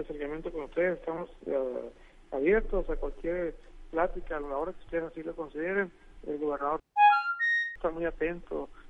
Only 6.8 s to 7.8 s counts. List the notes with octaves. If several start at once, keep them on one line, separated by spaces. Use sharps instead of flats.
G#5
F6
A#6